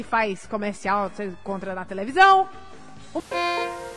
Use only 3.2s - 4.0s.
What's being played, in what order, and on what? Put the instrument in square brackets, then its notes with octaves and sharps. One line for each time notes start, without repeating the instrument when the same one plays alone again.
[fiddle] F4 [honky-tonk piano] C5
[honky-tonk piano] A#4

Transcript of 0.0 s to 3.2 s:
faz comercial, você encontra na televisão. O